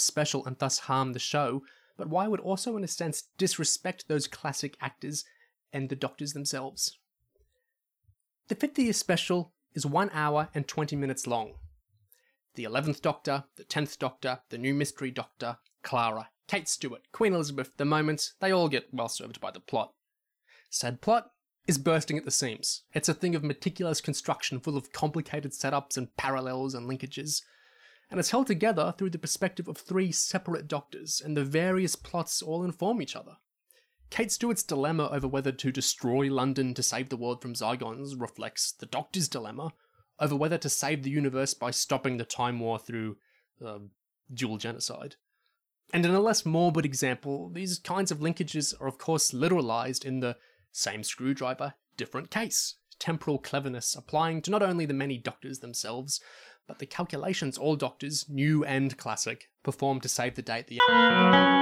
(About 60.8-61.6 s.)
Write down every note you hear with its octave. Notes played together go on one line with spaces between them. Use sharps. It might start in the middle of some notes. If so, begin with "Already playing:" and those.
Already playing: B4
A#3
F#3
C#4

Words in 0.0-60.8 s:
special and thus harm the show, but why would also, in a sense, disrespect those classic actors and the Doctors themselves. The 50th special is 1 hour and 20 minutes long. The 11th Doctor, the 10th Doctor, the new Mystery Doctor, Clara, Kate Stewart, Queen Elizabeth, the moments, they all get well served by the plot. Said plot is bursting at the seams. It's a thing of meticulous construction full of complicated setups and parallels and linkages. And it's held together through the perspective of three separate doctors, and the various plots all inform each other. Kate Stewart's dilemma over whether to destroy London to save the world from Zygons reflects the Doctor's dilemma over whether to save the universe by stopping the Time War through uh, dual genocide. And in a less morbid example, these kinds of linkages are of course literalized in the same screwdriver, different case. Temporal cleverness applying to not only the many doctors themselves, but the calculations all doctors, new and classic, perform to save the day at the